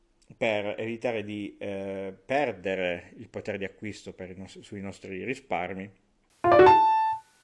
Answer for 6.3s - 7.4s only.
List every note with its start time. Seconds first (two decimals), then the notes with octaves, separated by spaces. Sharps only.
6.44 F4
6.52 D5
6.59 F#4
6.66 A5